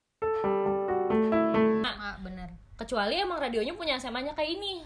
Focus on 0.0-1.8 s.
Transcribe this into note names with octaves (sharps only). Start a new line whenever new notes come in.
A4
G3
G3
F#4
A3
E4
A3